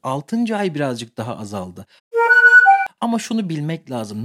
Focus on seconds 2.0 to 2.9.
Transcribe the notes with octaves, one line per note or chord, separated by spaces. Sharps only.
A#4
F#6
F#6
G5